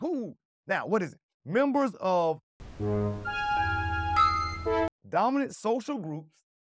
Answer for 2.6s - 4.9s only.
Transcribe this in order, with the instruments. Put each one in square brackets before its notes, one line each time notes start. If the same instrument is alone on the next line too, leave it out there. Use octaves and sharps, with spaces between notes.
[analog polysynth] G#2 G#3
G#5 F6
[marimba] E2 G2
[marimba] D#6 E6 [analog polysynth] C7
[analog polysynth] E4 A4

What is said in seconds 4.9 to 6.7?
dominant social groups,